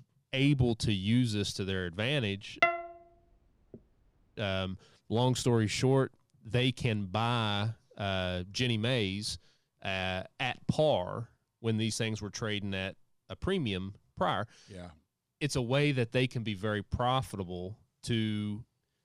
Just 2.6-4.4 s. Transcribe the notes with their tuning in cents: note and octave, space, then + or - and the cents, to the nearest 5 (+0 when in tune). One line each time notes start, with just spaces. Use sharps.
F4 +0 F5 -45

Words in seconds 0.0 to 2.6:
able to use this to their advantage.